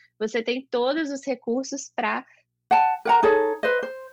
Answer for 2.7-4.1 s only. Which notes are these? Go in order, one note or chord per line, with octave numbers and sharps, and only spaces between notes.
F#5 A5
A#4 F#5 A#5
D#4 G#4 A4 C#5
B4 C5 D#5
C5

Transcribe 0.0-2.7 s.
você tem todos os recursos para